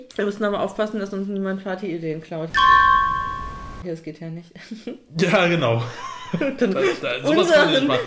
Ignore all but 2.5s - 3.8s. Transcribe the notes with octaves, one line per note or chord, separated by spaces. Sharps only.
C6 C#6 G6 A6